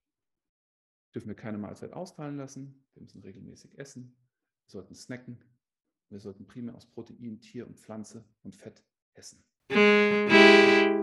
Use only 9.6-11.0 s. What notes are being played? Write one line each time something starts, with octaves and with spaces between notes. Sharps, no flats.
G#3
G#3 E4 G4